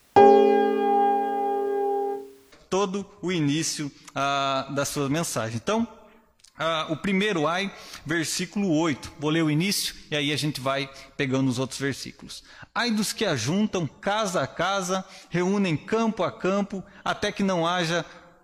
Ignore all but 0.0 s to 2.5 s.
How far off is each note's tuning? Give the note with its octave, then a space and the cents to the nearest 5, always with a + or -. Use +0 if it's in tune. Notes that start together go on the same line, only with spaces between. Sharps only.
A3 +0 C#4 -25 G4 +45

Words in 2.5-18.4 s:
todo o início ah, da sua mensagem. Então, ah, o primeiro ai, versículo 8. Vou ler o início e aí a gente vai pegando os outros versículos. Ai dos que ajuntam casa a casa, reúnem campo a campo, até que não haja